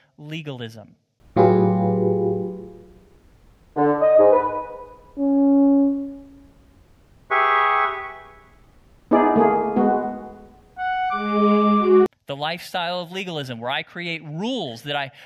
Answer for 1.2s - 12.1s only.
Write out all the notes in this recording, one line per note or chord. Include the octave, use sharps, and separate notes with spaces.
A2 F#3 F4 G4 G#4 B4
D3
D#5
G#2
B4
C#4
G4 G#4 B4 E5 C#6
B3 D#4 E4 G#4 D5
A3 A#3 G#4
G#3 B3 F#4
F#5
G#3 D6
F#4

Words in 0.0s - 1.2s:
legalism